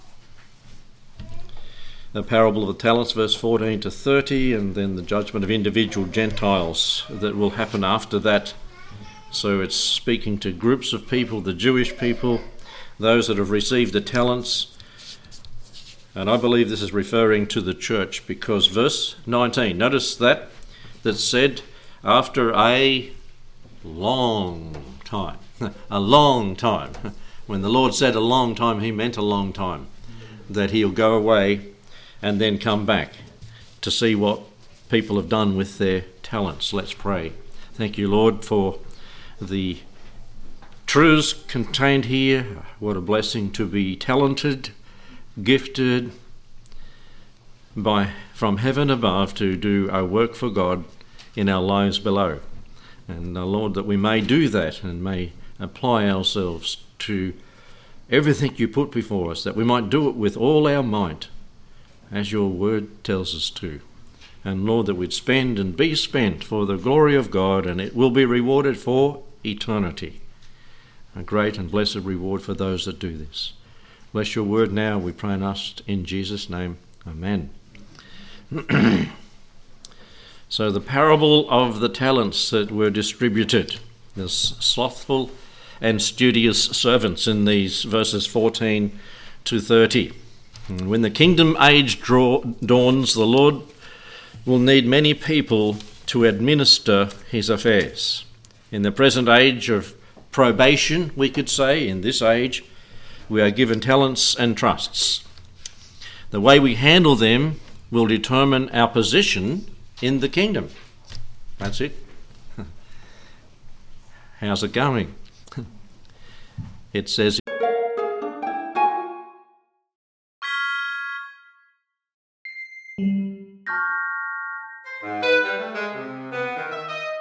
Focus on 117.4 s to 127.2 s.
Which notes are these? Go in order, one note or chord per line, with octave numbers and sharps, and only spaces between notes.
C#5
A#4 F5
G#4 F5
D4
E4 G5
F4 F#4 G#5
C#6 F6 G#6 B6 G7
C7
G3
A5 C#6 F6 G6 A#6
C5
G#2
B4
G3
A3
G#3
C3
B3
D#3
E5
D#5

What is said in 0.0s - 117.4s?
The parable of the talents, verse 14 to 30, and then the judgment of individual Gentiles that will happen after that. So it's speaking to groups of people, the Jewish people, those that have received the talents. And I believe this is referring to the church because verse 19, notice that, that said, after a long time, a long time. When the Lord said a long time, he meant a long time, that he'll go away and then come back to see what people have done with their talents. Let's pray. Thank you, Lord, for the truths contained here. What a blessing to be talented, gifted by from heaven above to do our work for God in our lives below. And uh, Lord, that we may do that and may apply ourselves to everything you put before us, that we might do it with all our might, as your word tells us to. And Lord, that we'd spend and be spent for the glory of God, and it will be rewarded for eternity. A great and blessed reward for those that do this. Bless your word now, we pray and ask in Jesus' name. Amen. so, the parable of the talents that were distributed, the slothful and studious servants in these verses 14 to 30. And when the kingdom age draw, dawns, the Lord will need many people to administer his affairs. In the present age of probation, we could say, in this age, we are given talents and trusts. The way we handle them will determine our position in the kingdom. That's it. How's it going? It says